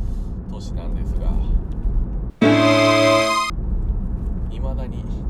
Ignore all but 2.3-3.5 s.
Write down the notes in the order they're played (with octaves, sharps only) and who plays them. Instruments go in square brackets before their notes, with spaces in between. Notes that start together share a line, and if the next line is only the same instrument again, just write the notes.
[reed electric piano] A2 D4 C#5 [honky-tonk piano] A3 C#4 [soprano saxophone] E4 [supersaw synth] C6 D#6